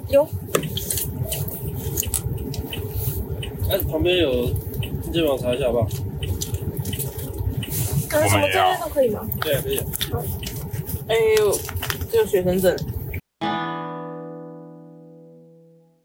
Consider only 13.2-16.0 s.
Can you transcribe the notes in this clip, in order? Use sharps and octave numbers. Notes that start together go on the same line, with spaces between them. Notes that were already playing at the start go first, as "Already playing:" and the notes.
E3 B3 D4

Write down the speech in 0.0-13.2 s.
有。哎，旁边有证件帮我查一下好不好？呃，什么证件都可以吗？对啊，可以好。哎呦，这个学生证，呃